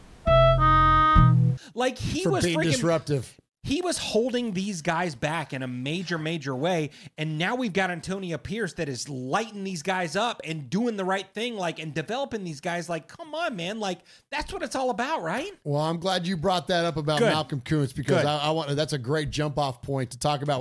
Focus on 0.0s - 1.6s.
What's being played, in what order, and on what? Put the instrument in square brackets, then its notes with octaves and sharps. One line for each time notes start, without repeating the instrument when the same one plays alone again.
[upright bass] F1 [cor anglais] E5
[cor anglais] D#4
[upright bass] B2 E3